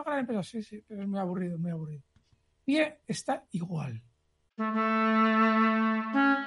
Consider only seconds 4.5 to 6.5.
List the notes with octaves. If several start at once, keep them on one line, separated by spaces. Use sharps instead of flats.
A3
A3
C#4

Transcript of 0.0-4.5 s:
gran empresa, sí, sí, pero es muy aburrido, muy aburrido. Y está igual,